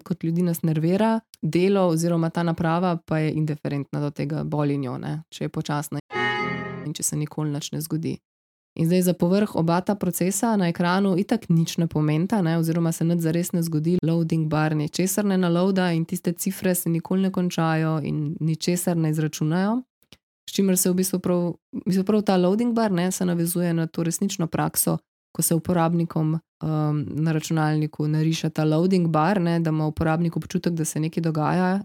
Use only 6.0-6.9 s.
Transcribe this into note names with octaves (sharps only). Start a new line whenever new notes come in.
B2 G#3 B3 F#4 G#4
F2 C3 F3 G#3